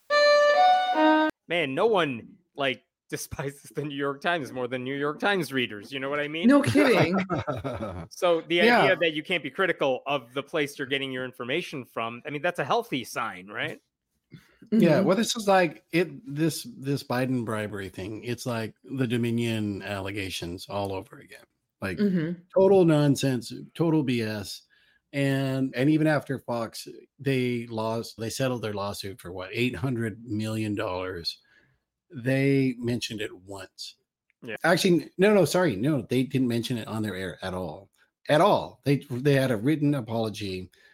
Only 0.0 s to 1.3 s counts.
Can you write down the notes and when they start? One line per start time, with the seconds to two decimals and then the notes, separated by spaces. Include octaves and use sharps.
0.11 D5
0.55 F#5
0.94 D#4